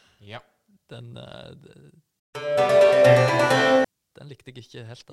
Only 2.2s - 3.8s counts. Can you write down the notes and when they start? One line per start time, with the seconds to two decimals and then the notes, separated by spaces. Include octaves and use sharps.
2.35 D3
2.57 G3 B3
2.69 A3
2.81 G3 A3
2.92 C4
3.04 B2 C4
3.16 D4
3.28 B2 E4
3.39 D4
3.50 A3 C4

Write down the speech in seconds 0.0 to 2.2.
Ja. Den, eh,